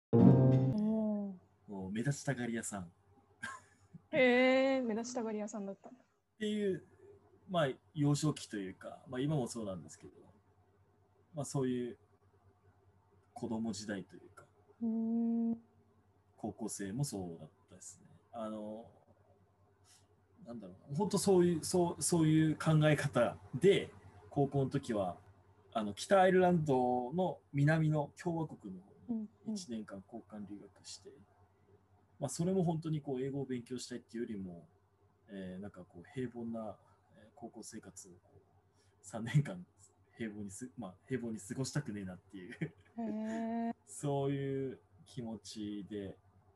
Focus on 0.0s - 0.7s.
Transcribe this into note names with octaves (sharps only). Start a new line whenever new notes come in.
A#2
F#2
C3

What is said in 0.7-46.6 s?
おー。もう目立ちたがり屋さん。へえ目立ちたがり屋さんだった。っていう、まあ、幼少期というか、まあ、今もそうなんですけど、まあ、そういう子供時代というか、高校生もそうだったですね。あの、なんだろうな、本当そういう、そう、そういう考え方で、高校の時は、あの、北アイルランドの南の共和国の方にうんうん。1年間交換留学して、まあ、それも本当にこう英語を勉強したいっていうよりも、えーなんかこう平凡な えー高校生活をこう3年間 平凡にす、まあ、平凡に過ごしたくねえなっていう。そういう気持ちで